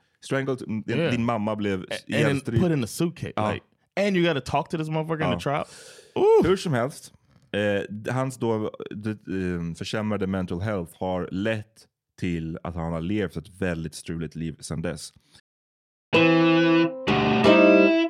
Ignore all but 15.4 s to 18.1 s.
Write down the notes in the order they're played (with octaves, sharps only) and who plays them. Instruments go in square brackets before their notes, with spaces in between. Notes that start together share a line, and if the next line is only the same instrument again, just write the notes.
[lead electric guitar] E3 [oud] C4 B4
[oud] D2 [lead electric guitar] B2 G3
[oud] G3 C4 D#4 [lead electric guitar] E4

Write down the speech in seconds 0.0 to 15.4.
strangled, din, Yeah. din mamma blev ihjälstrypt. put in a suitcase. Ja. Like, and you got to talk to this motherfucker in Ja. the trial. Hur som helst, eh, hans då det, eh, försämrade mental health har lett till att han har levt ett väldigt struligt liv sedan dess.